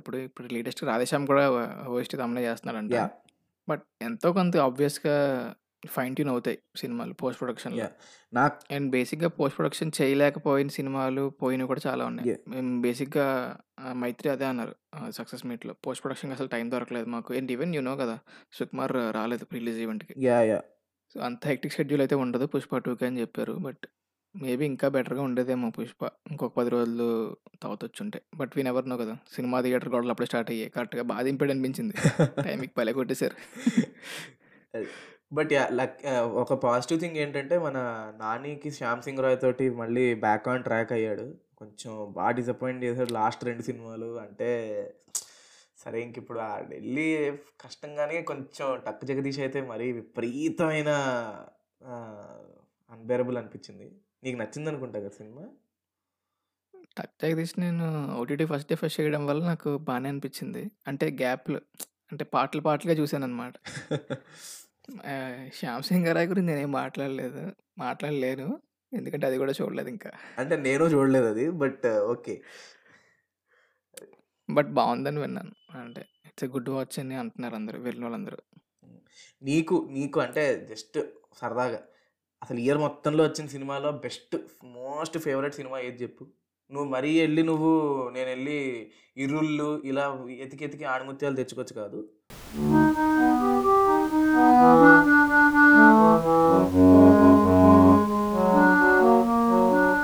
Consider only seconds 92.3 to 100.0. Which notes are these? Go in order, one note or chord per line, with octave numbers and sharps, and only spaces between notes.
D2
D#4
D#4
B3
G4
G4
D#4
D#4
B3
E3
D4
D4
D4
D4
A3
E3
E3
F#2
F#2
G#3
F#2
F#2
G#3
G#3
G#3
F#3
D4
F#3
A#3
A#3
F#3
D4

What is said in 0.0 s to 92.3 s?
ఇప్పుడు ఇప్పుడు లేటెస్ట్ రాధేశ్యామ్ కూడా హోస్ట్ తమనే చేస్తున్నాడంట. యా బట్ ఎంతో కొంత ఆబ్వియస్గా ఫైన్ ట్యూన్ అవుతాయి సినిమాలు పోస్ట్ ప్రొడక్షన్లో. యా నాకు అండ్ బేసిక్గా పోస్ట్ ప్రొడక్షన్ చేయలేకపోయిన సినిమాలు పోయినవి కూడా చాలా ఉన్నాయి. మేము బేసిక్గా మైత్రి అదే అన్నారు సక్సెస్ మీట్లో. పోస్ట్ ప్రొడక్షన్ అసలు టైం దొరకలేదు మాకు. అండ్ ఈవెన్ యూ నో కదా సుకుమార్ రాలేదు రిలీజ్ ఈవెంట్కి. యా యా సో అంత హెక్టిక్ షెడ్యూల్ అయితే ఉండదు పుష్ప టూకి అని చెప్పారు. బట్ మేబీ ఇంకా బెటర్గా ఉండేదేమో పుష్ప. ఇంకొక పది రోజులు తాగుతొచ్చుంటే బట్ వీ నెవర్ నో కదా. సినిమా థియేటర్ గొడవలు అప్పుడే స్టార్ట్ అయ్యాయి. కరెక్ట్గా బాగా అనిపించింది టైంకి పలే కొట్టేశారు బట్ లక్ ఒక పాజిటివ్ థింగ్ ఏంటంటే మన నానికి శ్యామ్ సింగ్ రాయ్ తోటి మళ్ళీ బ్యాక్ ఆన్ ట్రాక్ అయ్యాడు. కొంచెం బాగా డిసప్పాయింట్ చేశాడు లాస్ట్ రెండు సినిమాలు. అంటే సరే ఇంకిప్పుడు ఆ ఢిల్లీ కష్టంగానే కొంచెం టక్ జగదీష్ అయితే మరీ విపరీతమైన అన్బేరబుల్ అనిపించింది. నీకు నచ్చింది అనుకుంటా కదా సినిమా? టక్ జగదీష్ నేను ఓటీటీ ఫస్ట్ డే ఫస్ట్ చేయడం వల్ల నాకు బాగానే అనిపించింది. అంటే గ్యాప్లు అంటే పాటలు పాటలుగా చూశాను అనమాట శ్యామ్ సింగ్ రాయ్ గురించి నేనేం మాట్లాడలేదు మాట్లాడలేను. ఎందుకంటే అది కూడా చూడలేదు ఇంకా. అంటే నేను చూడలేదు అది బట్ ఓకే. బట్ బాగుందని విన్నాను. అంటే ఇట్స్ గుడ్ వాచ్ అని అంటున్నారు అందరూ వెళ్ళిన వాళ్ళందరూ. నీకు నీకు అంటే జస్ట్ సరదాగా అసలు ఇయర్ మొత్తంలో వచ్చిన సినిమాలో బెస్ట్ మోస్ట్ ఫేవరెట్ సినిమా ఏది చెప్పు? నువ్వు మరీ వెళ్ళి నువ్వు నేను వెళ్ళి ఇరుళ్ళు ఇలా ఎతికి ఎతికి ఆణిముత్యాలు తెచ్చుకోవచ్చు కాదు.